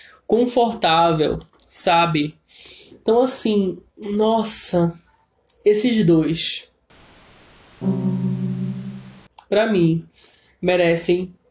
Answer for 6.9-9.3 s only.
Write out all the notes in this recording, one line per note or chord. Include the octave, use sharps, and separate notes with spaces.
C3 F#3 G3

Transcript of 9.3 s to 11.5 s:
para mim, merecem